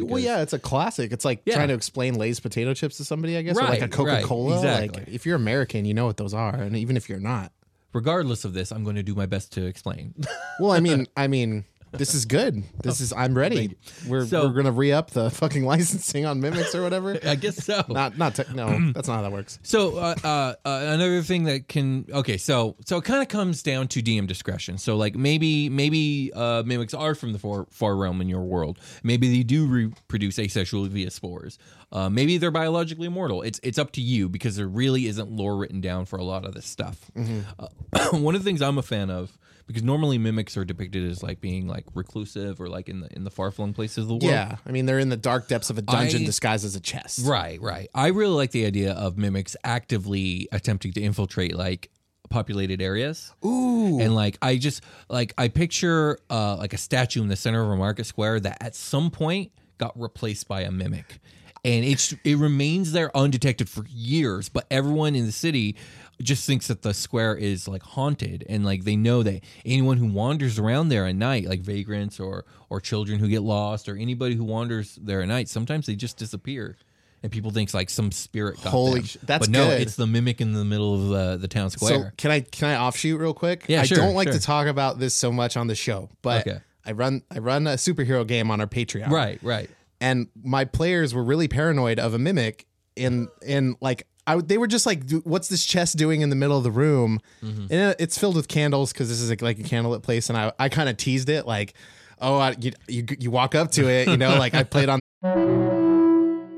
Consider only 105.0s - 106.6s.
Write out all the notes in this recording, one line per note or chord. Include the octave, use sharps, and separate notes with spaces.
F#3
E4
B2
F#3
E4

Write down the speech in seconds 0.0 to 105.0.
well, because- yeah, it's a classic. It's like Yeah. trying to explain Lay's potato chips to somebody, I guess, or like a Right, Coca Cola. right, Like, exactly. if you're American, you know what those are, and even if you're not. Regardless of this, I'm going to do my best to explain. Well, I mean, I mean, this is good. This is I'm ready. We're So- we're gonna re up the fucking licensing on mimics or whatever. I guess so. not not te- no, that's not how that works. So uh, uh, uh, another thing that can okay, so so it kind of comes down to DM discretion. So like maybe maybe uh, mimics are from the far far realm in your world. Maybe they do reproduce asexually via spores. Uh, maybe they're biologically immortal. It's it's up to you because there really isn't lore written down for a lot of this stuff. Uh, one of the things I'm a fan of because normally mimics are depicted as like being like reclusive or like in the in the far flung places of the world. Yeah, I mean, they're in the dark depths of a dungeon I- disguised as a chest. Right, right. I really like the idea of mimics actively attempting to infiltrate like populated areas. Ooh, And like I just like I picture uh like a statue in the center of a market square that at some point got replaced by a mimic. And it's it remains there undetected for years. But everyone in the city just thinks that the square is like haunted, and like they know that anyone who wanders around there at night, like vagrants or or children who get lost, or anybody who wanders there at night, sometimes they just disappear. And people think like some spirit got Holy them. sh- that's but no, good. it's the mimic in the middle of uh, the town square So can I can I offshoot real quick? Yeah, I sure, don't like sure. to talk about this so much on the show, but Okay. I run I run a superhero game on our Patreon. right, right. And my players were really paranoid of a mimic in in like I, they were just like, "What's this chest doing in the middle of the room?" Mm-hmm. And it's filled with candles because this is like, like a candlelit place. And I, I kind of teased it like, "Oh, I, you, you you walk up to it, you know, like I played on